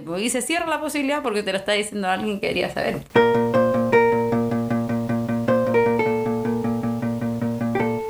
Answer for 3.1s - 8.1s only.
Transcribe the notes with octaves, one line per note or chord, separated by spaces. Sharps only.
A#2 A#4
A#2
A#2 C5
A#2
A#2 A#4
A#2
A#2
A#2
A#2
A#2
A#2
A#2
A#2 C5
A#2
A#4
A#2
A4
A#2
A#2
A#2
A#2
A#2
A#2
A#2
A#2
A#2
G4
A#2 A4